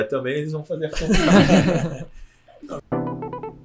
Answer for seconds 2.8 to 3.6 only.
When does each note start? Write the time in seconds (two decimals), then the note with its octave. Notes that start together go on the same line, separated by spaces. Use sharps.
2.92 C3 E3 B3 D4 D5
3.07 B4
3.22 A4
3.33 B4
3.43 A4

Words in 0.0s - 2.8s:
também, eles vão fazer a filmagem. Então,